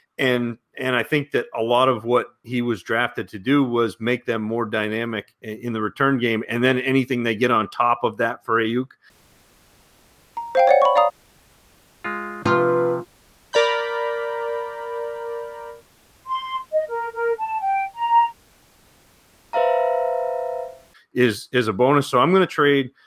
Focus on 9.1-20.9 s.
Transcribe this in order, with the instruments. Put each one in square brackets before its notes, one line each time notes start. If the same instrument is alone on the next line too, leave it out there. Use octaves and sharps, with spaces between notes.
[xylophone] A#5
C5 F5 G5
C#5 D5 F#5
B5 C#6
D5 F5 A#5 D#6
[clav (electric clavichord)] G#3 F4
[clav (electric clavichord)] C3 F3 [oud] F4 [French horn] B4
[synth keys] A#4 D5 B5 G6
[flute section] C6
D#5
A#4
A#4
A5
G5
A#5
[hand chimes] B4 C5 E5 F5 A#5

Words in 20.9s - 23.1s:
is is a bonus. So I'm going to trade